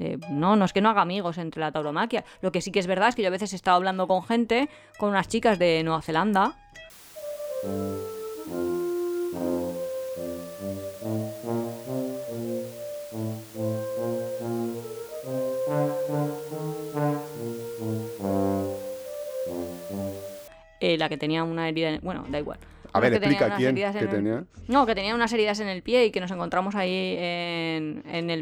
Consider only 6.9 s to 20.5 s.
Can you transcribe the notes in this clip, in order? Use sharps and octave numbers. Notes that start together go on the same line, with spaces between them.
D#5
D5
D5
C5
G2 A4
D#4
F2 F4
F2 D#4
C5
C5
C5
F2 D5
G2
A2 D#5
A#2
C3 D5
A#2 A#4
C5
D5
A2
A2 C5
A#2
A#2 A#4
A#4
A4
A#4
D#5
C3 C5
D3
D3 A#4
D#3 A4
D3 A#4
A#2
A2
G2 C5
D5
C5
F2 D5
G2